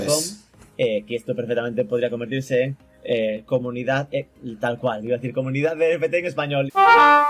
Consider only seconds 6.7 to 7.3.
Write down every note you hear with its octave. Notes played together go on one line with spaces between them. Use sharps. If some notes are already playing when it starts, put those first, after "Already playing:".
G4
A#4
D4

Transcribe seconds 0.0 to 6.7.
es. eh, que esto perfectamente podría convertirse en eh, comunidad, eh, tal cual, iba a decir comunidad de NFT en español,